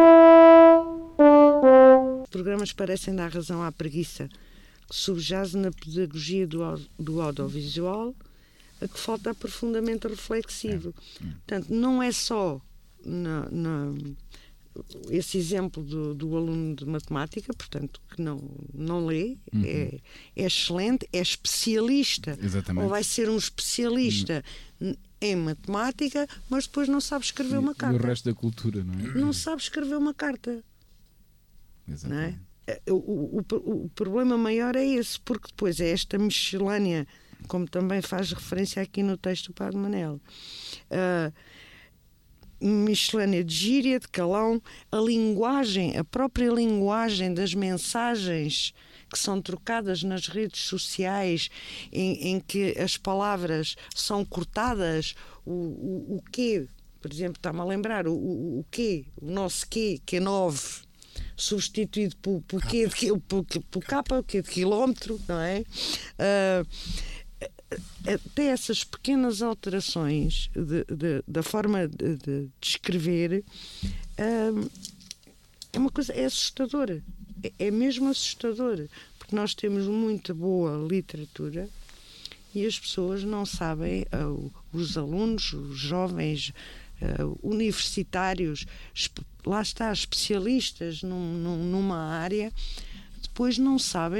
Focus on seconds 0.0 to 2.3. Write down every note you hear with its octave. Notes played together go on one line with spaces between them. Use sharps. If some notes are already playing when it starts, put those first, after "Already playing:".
Already playing: E4
D4
C4